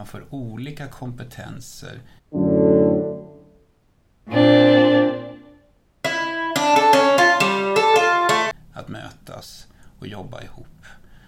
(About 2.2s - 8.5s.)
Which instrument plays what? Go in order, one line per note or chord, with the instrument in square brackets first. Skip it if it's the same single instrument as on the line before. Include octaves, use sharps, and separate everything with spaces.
[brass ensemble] F#2 A2 D3
[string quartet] A#2 C4 D4
[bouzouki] E4
D4
A4
C#4
F4
G3
A4
F4
A3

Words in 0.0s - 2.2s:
får olika kompetenser